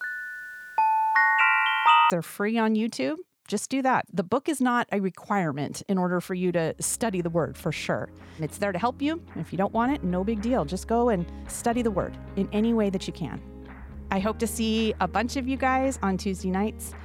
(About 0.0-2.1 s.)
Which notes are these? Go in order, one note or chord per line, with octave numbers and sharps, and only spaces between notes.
F#6 A6
A5
C#6 F#6 A#6 C7
C6 F6 B6 D7 E7 F7
G7
A#5 D#6 E7 F#7